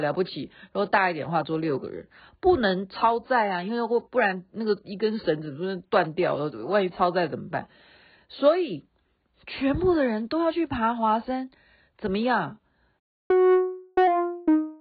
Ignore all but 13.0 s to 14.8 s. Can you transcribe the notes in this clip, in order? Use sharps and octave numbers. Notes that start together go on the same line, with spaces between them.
F#4
F#4
F4
D#4